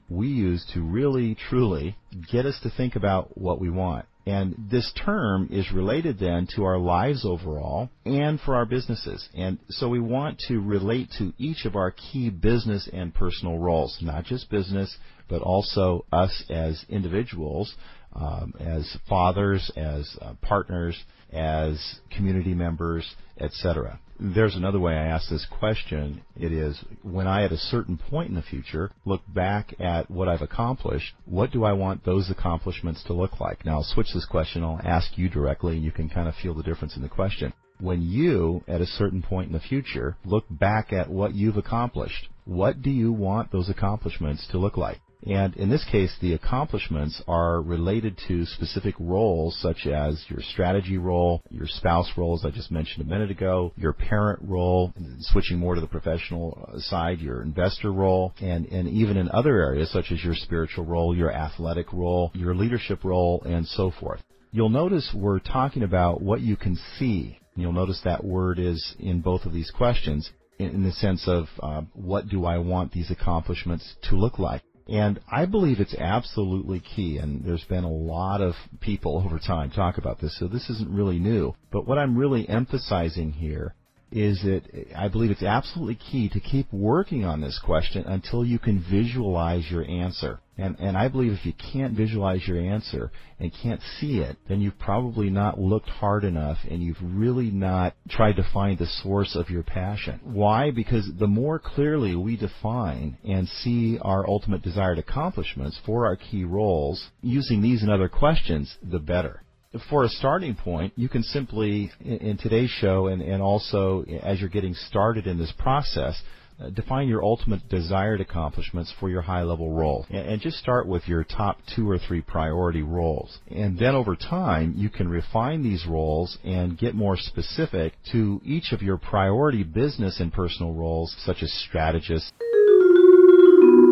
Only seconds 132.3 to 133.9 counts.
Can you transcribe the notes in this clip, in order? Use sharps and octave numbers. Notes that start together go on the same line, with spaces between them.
A#4
G#4
F#4
F4
F4
F#4
F4
F4
F4
D#4
B3